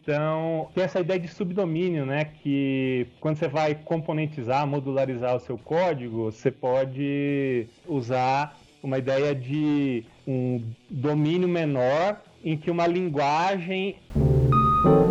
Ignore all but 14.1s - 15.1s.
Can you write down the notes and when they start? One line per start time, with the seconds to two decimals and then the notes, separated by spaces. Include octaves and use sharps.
14.15 D2 C3
14.52 D#6
14.84 D#3 F3 F#3 C4 A4